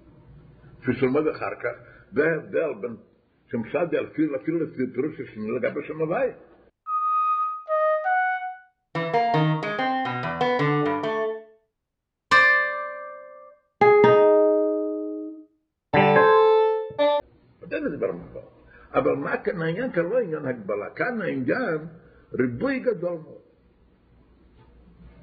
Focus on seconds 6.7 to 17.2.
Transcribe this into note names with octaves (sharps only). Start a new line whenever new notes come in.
D#6
D#5
F#5
E3
A#3
D#3
G#3
C4
B2
E2
B3
D3
G2
A3
C5 D5
G#4
D#4
D3 G3 A4
C5 G#5
D4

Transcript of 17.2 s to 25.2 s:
ודאי זה דבר מובן. אבל מה כאן העניין? כאן לא עניין הגבלה, כאן העניין ריבוי גדול מאוד.